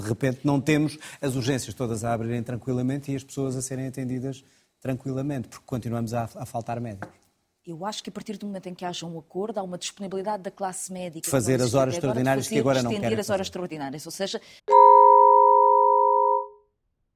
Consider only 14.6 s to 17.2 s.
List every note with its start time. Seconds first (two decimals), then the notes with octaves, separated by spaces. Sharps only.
14.68 G#4 C5 A#5 B5